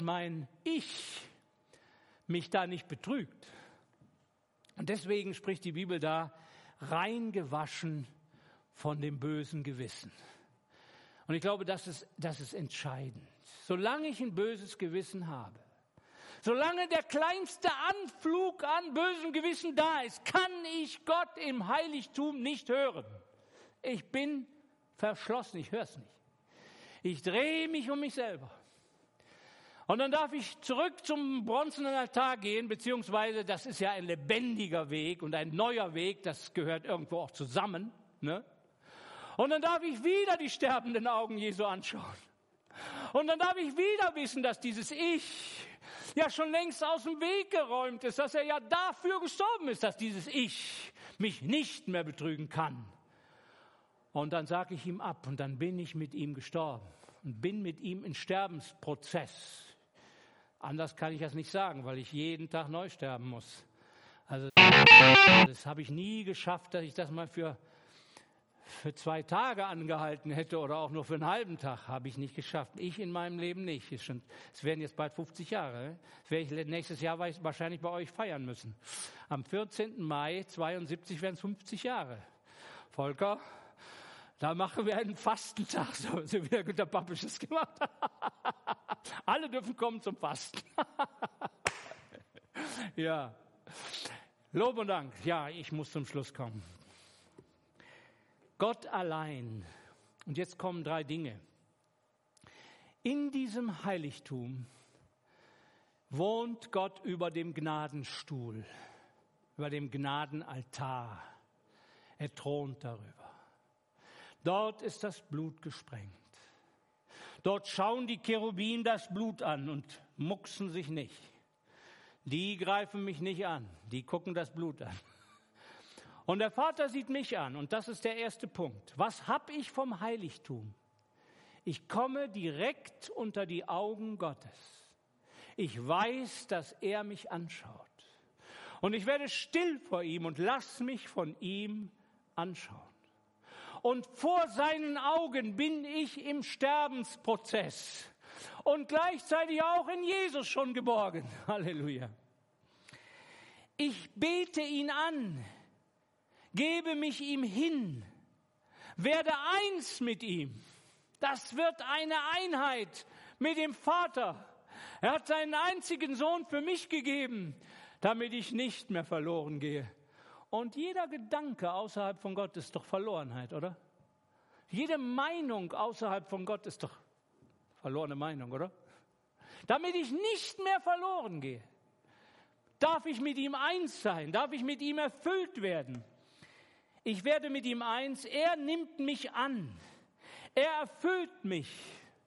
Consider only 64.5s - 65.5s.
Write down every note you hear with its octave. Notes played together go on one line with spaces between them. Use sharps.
A#2 F#3
C#2
A#4 A5
C3
G4
A2 F#3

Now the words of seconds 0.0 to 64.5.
mein Ich mich da nicht betrügt. Und deswegen spricht die Bibel da, reingewaschen von dem bösen Gewissen. Und ich glaube, das ist, das ist entscheidend. Solange ich ein böses Gewissen habe, Solange der kleinste Anflug an bösem Gewissen da ist, kann ich Gott im Heiligtum nicht hören. Ich bin verschlossen, ich höre es nicht. Ich drehe mich um mich selber. Und dann darf ich zurück zum bronzenen Altar gehen, beziehungsweise das ist ja ein lebendiger Weg und ein neuer Weg, das gehört irgendwo auch zusammen. Ne? Und dann darf ich wieder die sterbenden Augen Jesu anschauen. Und dann darf ich wieder wissen, dass dieses Ich ja schon längst aus dem Weg geräumt ist, dass er ja dafür gestorben ist, dass dieses Ich mich nicht mehr betrügen kann. Und dann sage ich ihm ab und dann bin ich mit ihm gestorben und bin mit ihm in Sterbensprozess. Anders kann ich das nicht sagen, weil ich jeden Tag neu sterben muss. Also